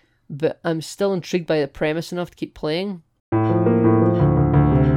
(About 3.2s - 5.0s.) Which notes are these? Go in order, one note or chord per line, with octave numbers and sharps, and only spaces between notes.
A2
F3
A#3
A2
F3
D2
D2
D2
C3